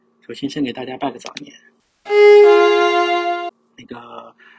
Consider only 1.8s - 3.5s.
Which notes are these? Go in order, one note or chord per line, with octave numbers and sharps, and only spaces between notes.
G#4
F4